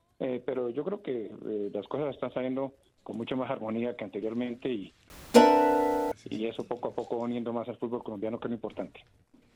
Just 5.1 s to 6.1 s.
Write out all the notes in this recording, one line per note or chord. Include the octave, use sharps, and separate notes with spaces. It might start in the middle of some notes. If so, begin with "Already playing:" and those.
C4 D4 A#4 B4 E5 F#5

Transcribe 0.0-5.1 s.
Eh, pero yo creo que eh, las cosas están saliendo con mucha más armonía que anteriormente y,